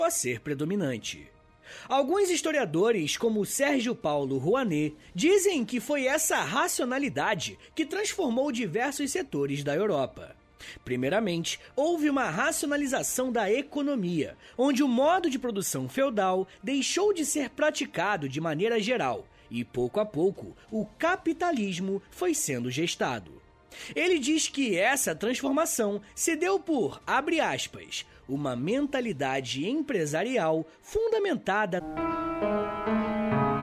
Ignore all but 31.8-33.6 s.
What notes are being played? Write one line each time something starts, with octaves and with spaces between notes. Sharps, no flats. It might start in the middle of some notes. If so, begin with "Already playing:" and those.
Already playing: D#3
E4
G#3
A3
C#3